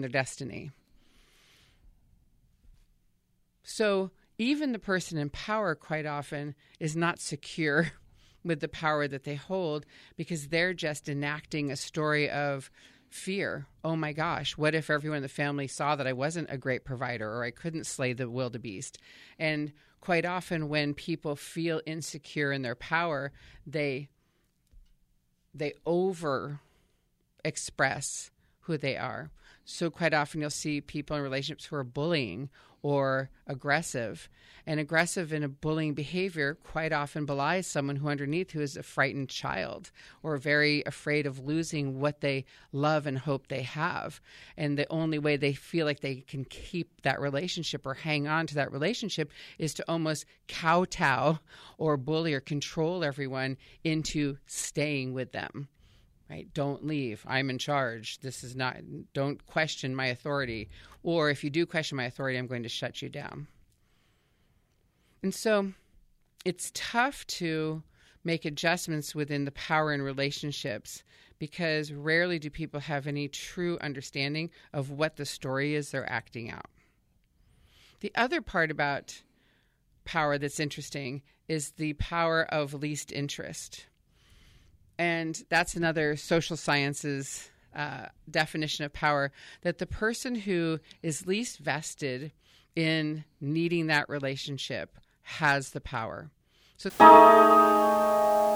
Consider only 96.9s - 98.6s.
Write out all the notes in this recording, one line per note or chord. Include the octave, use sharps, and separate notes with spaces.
A3 D#4 G#4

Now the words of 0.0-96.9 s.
their destiny. So even the person in power quite often is not secure with the power that they hold because they're just enacting a story of fear. Oh my gosh, what if everyone in the family saw that I wasn't a great provider or I couldn't slay the wildebeest? And quite often when people feel insecure in their power, they they over express who they are. So, quite often, you'll see people in relationships who are bullying or aggressive. And aggressive in a bullying behavior quite often belies someone who, underneath, who is a frightened child or very afraid of losing what they love and hope they have. And the only way they feel like they can keep that relationship or hang on to that relationship is to almost kowtow or bully or control everyone into staying with them right? Don't leave. I'm in charge. This is not don't question my authority. Or if you do question my authority i'm going to shut you down. And so it's tough to make adjustments within the power in relationships because rarely do people have any true understanding of what the story is they're acting out. The other part about power that's interesting is the power of least interest and that's another social sciences uh, definition of power that the person who is least vested in needing that relationship has the power. So